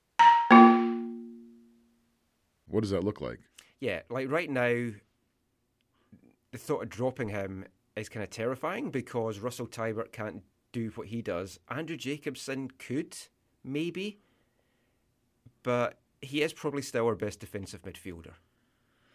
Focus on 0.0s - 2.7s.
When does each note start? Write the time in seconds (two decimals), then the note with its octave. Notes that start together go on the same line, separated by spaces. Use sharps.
0.19 A#5
0.51 A#3 F4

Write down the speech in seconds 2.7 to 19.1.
What does that look like? yeah, like right now, the thought of dropping him is kind of terrifying because Russell Teibert can't do what he does. Andrew Jacobson could, maybe, but he is probably still our best defensive midfielder.